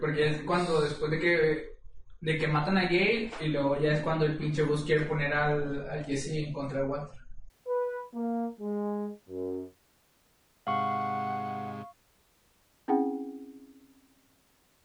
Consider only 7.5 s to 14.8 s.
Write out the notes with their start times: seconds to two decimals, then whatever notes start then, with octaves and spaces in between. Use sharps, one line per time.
7.67 B4
8.14 A#3
8.60 G#3
9.28 F#2
10.67 G#2 C3 G#3 F5 F#5 C#6
12.88 C4 C#4 E4 G#4 F#5 G5